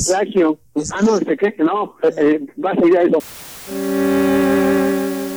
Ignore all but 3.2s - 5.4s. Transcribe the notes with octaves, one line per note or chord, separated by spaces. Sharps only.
G3 C#4